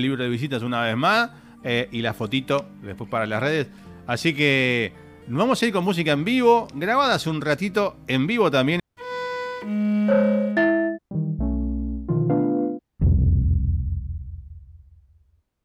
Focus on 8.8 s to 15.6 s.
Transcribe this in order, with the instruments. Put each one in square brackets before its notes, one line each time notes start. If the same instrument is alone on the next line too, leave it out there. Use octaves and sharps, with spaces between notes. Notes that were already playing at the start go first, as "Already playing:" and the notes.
[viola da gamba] B4
G#3
[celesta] C5 C#5
E4 E5 A6
[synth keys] D#3 E3 G3
B1 A3 C#4
B2 D3 D#3 F3 F4
A3 B3 D4 F4 B4 F5
[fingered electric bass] E1 C2 F2